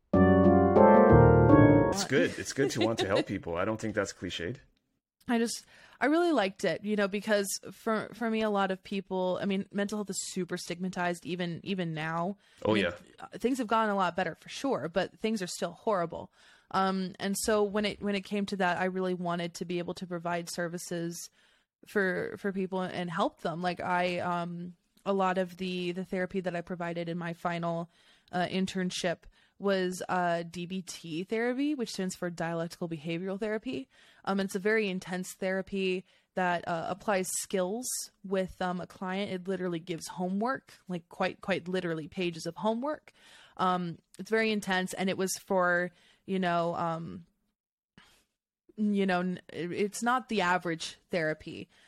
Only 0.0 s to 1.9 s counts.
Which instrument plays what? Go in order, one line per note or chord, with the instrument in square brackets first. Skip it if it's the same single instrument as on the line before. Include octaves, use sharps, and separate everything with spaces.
[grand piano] F#2 [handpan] G3 F#4 D5
[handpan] G3 F4 F#4
[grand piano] G#3 C#5 [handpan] G4 A4 C5
[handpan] A#3 C5
[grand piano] D#2 A#2 [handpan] A#4
[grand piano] A1 D3 [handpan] D#4 C#5